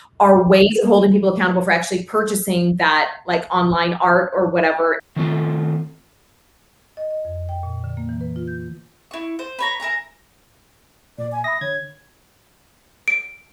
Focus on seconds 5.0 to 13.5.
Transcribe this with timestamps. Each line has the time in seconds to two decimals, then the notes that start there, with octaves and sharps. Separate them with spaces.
5.16 D#3 F#3 A3 C4 F4 A4
6.97 D#5
7.11 D#5
7.25 F2
7.49 G5
7.63 A#2
7.84 D3
7.97 A#3
8.09 E3
8.21 B4
8.36 F4
8.47 G6
9.11 E4 C#6
9.39 C5
9.59 B4 C#5 A#5
9.80 E4 A#4 G#5 A#5
11.18 A#2 D5
11.32 G#5
11.44 E5 B5 D#6 A#6
11.61 D3 C#5 G#6
13.08 D7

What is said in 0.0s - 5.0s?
are ways of holding people accountable for actually purchasing that like online art or whatever